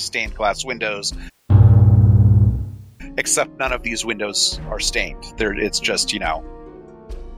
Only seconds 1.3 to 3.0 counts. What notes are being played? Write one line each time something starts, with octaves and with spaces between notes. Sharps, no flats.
C2 G2 A#2